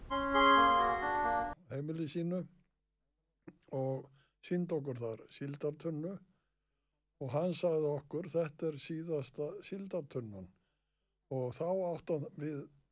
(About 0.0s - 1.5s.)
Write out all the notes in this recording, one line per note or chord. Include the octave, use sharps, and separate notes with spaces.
C#4 C6
G#4 C6
A#3
F#4
D4
A#3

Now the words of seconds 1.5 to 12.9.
heimili sínu og sínd okkur þar síldartunnu. Og hann sagði okkur þetta er síðasta síldartunnan. Og þá áttan við